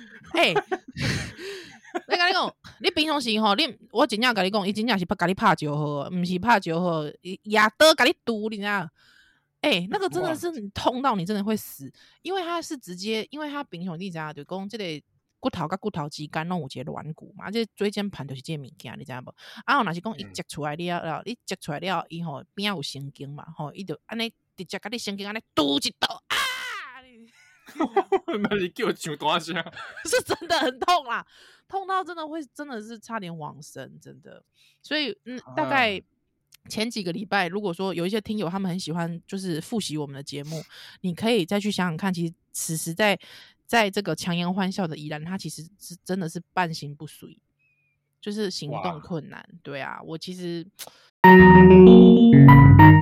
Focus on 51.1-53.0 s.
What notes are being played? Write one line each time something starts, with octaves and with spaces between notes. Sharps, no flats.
F#3 A#5
E2
F#3
F#3
A#3
A#3
A#3
C#3
A1 B5
G2
D#3 A#5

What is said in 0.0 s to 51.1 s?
哎、欸，我跟你讲，你平常时吼，你我真正跟你讲，伊真正是不甲你拍招呼，毋是拍招呼，牙刀甲你堵，你知道？哎、欸，那个真的是痛到你真的会死，因为他是直接，因为他平常你知道，就讲这个骨头甲骨头之间拢有一个软骨嘛，这个、椎间盘就是这个物件，你知道无？啊，若是讲伊接出来了，了、嗯，你接出来了，伊吼边有神经嘛，吼，伊就安尼直接甲你神经安尼嘟一刀啊！那你给我求多少下？是真的很痛啦，痛到真的会真的是差点往生，真的。所以嗯，大概前几个礼拜，如果说有一些听友他们很喜欢就是复习我们的节目，你可以再去想想看，其实此时在在这个强颜欢笑的宜然，他其实是真的是半身不遂，就是行动困难。对啊，我其实